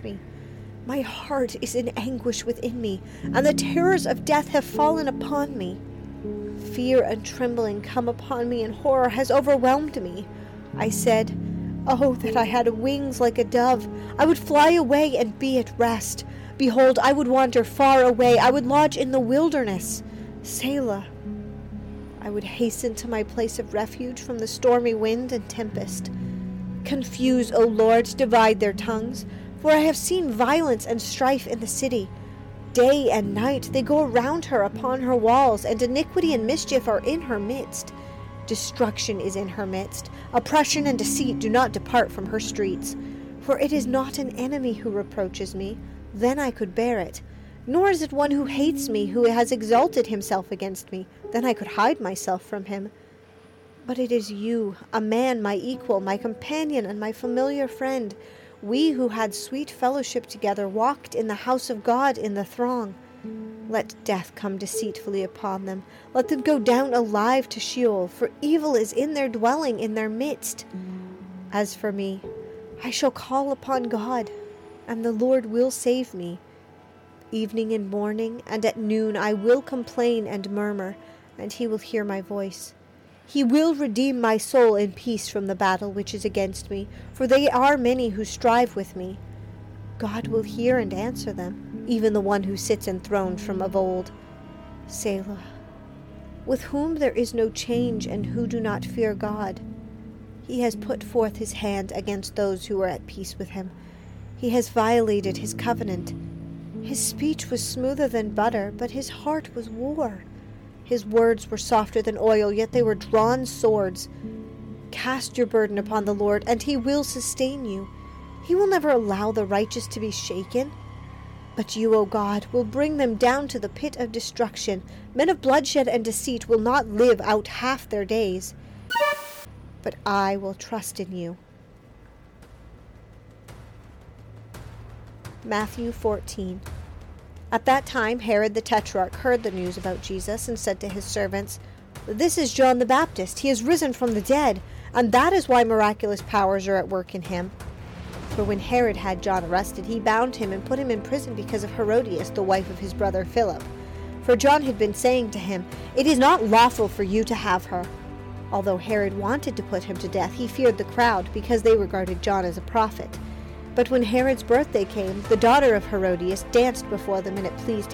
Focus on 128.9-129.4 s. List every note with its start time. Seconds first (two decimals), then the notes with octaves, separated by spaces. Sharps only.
128.91 F#6
128.96 A#5
129.01 D5